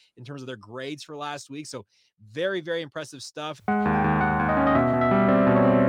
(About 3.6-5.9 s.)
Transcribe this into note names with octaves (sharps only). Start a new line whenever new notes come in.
G#3 F#5
D#2
G5
D#2
D#2 F#5
D#2
D#5
C#4
D#5
B2 E5
B2
E5
G3
C4 D5
B2
C#5
C4